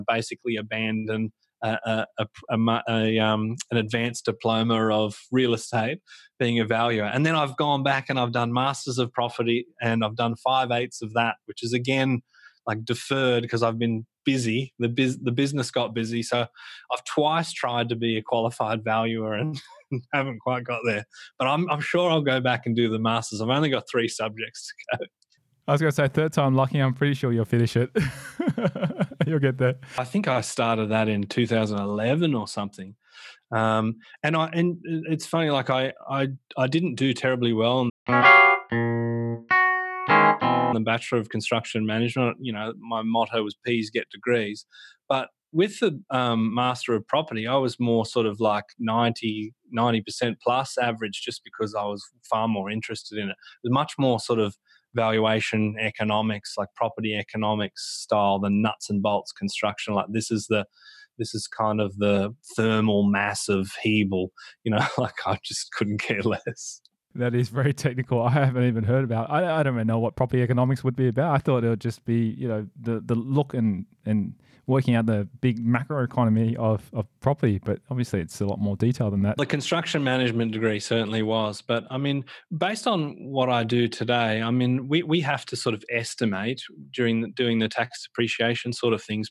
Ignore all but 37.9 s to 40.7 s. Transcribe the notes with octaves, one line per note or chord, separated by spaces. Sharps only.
B2 C#4
F#4 G4 B4 C#5 F5
A#2
F#4
D#3 E3 G#3 A#3 C#4
B2 E3 C4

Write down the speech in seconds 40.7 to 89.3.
the Bachelor of Construction Management. You know, my motto was P's get degrees, but with the um, Master of Property, I was more sort of like 90 percent plus average, just because I was far more interested in it. It was much more sort of valuation economics, like property economics style, the nuts and bolts construction. Like this is the this is kind of the thermal mass of Hebel. You know, like I just couldn't care less. That is very technical. I haven't even heard about. I, I don't even know what property economics would be about. I thought it would just be, you know, the the look and and working out the big macro economy of, of property, but obviously it's a lot more detailed than that. The construction management degree certainly was. But I mean, based on what I do today, I mean, we, we have to sort of estimate during the, doing the tax depreciation sort of things.